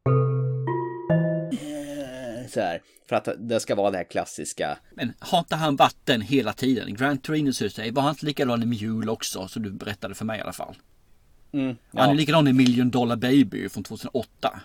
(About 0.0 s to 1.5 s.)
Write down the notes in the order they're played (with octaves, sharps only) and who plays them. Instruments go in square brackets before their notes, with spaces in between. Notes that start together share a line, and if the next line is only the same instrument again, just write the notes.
[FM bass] C3 [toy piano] G4 A4 B4
[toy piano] F4 F#4
[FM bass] E3 [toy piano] C5 D#5